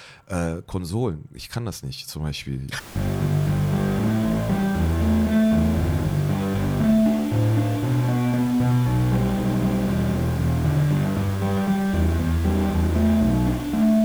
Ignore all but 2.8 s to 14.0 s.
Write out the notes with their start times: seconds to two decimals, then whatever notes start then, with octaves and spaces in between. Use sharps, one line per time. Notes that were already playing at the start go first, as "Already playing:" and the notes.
2.96 G1
3.21 G1
3.47 G1
3.72 G3
3.98 A2
4.23 A1
4.49 G3
4.75 E2
5.01 A3
5.27 A3
5.52 E2
5.77 G1
6.03 G1
6.29 G2
6.55 G1
6.80 A3
7.06 D4
7.32 A2
7.57 D4
7.83 B2
8.08 B3
8.34 B3
8.60 B2
8.86 B1
9.12 G3
9.37 B1
9.62 G3
9.88 E1
10.14 E1
10.39 E1
10.64 D3
10.91 G2
11.17 G2
11.42 G3
11.67 G3
11.93 E2
12.20 E2
12.45 G3
12.70 E2
12.95 A3
13.21 B1
13.47 D4
13.73 A3